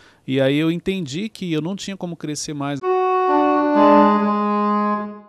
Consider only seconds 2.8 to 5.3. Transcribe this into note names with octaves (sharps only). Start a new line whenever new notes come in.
F#4
D4
G#3
G#3